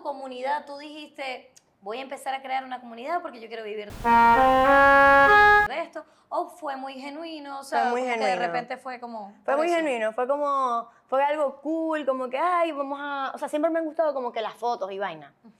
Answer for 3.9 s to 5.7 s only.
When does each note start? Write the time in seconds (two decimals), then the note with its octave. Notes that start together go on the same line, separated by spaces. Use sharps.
4.05 A#3
4.36 C4
4.66 C#4
5.27 G#4